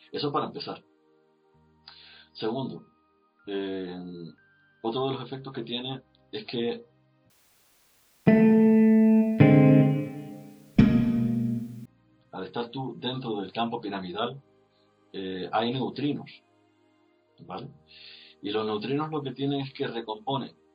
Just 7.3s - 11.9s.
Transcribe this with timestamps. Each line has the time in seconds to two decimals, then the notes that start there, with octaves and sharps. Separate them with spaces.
8.28 A3
9.40 D3 G#3 C4
10.78 B2 G#3 A#3